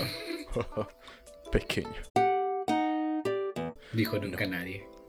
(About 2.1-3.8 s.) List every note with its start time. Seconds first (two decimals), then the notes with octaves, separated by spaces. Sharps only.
2.16 G4 F#5
2.68 D#4 F#5
3.25 G4 D5
3.56 E2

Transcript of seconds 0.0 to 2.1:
Pequeño.